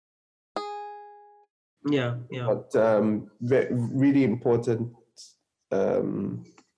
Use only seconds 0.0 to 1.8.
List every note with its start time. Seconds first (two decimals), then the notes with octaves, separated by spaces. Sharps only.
0.56 G#4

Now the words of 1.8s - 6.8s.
Yeah yeah. But um, really important um,